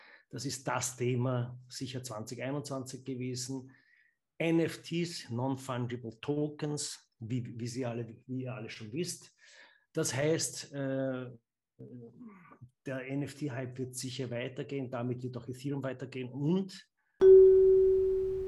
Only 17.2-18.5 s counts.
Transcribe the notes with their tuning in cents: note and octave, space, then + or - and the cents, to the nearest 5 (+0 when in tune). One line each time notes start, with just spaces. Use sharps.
F#4 +45